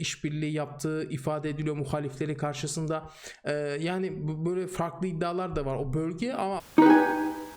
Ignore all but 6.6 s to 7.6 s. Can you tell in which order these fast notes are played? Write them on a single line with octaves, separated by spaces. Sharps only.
D#4 B4 G4 G#5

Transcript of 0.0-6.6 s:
işbirliği yaptığı ifade ediliyor muhalifleri karşısında. E, yani böyle farklı iddialar da var. O bölge ama